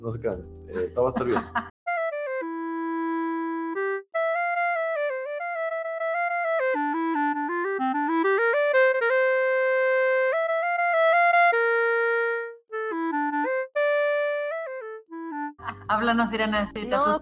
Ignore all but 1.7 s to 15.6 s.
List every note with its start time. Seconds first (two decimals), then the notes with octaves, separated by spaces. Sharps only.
1.87 F5
1.97 E5
2.12 D5
2.27 C5
2.42 E4
3.75 G4
4.15 E5
4.35 F5
4.56 F5
4.76 E5
4.96 D5
5.10 C5
5.26 D5
5.40 F5
5.56 E5
5.71 E5
5.84 E5
6.00 E5
6.14 F5
6.30 F5
6.44 E5
6.60 C5
6.75 D4
6.94 E4
7.15 D4
7.35 D4
7.49 F4
7.65 G4
7.79 C4
7.94 D4
8.08 E4
8.24 G4
8.39 A#4
8.54 D5
8.74 C5
8.94 C5
9.01 A#4
9.10 C5
10.33 E5
10.48 E5
10.63 F5
10.78 F5
10.93 E5
11.13 F5
11.33 F5
11.53 A#4
12.72 A4
12.92 E4
13.12 D4
13.32 D4
13.46 C5
13.76 D5
14.51 E5
14.67 C5
14.81 A4
15.10 E4
15.31 D4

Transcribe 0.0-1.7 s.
no se crean, eh, todo va a estar bien.